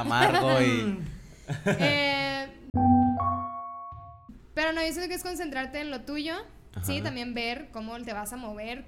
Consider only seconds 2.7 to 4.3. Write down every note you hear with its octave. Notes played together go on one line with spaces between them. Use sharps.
F#2 B3 G5
F5 C#6